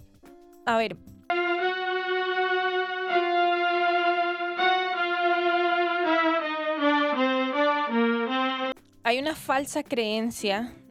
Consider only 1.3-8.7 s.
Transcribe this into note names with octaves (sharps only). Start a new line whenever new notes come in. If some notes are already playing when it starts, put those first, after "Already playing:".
Already playing: F4 F5
F#4 F#5
F4 F5
F#4 F#5
F4 F5
E4 E5
D#4 D#5
D4 D5
C4 C5
D4 D5
A#3 A#4
C4 C5